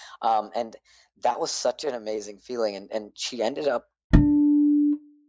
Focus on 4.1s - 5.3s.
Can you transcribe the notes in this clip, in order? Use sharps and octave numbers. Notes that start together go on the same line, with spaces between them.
D4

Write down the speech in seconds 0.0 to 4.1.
um, and that was such an amazing feeling. And and she ended up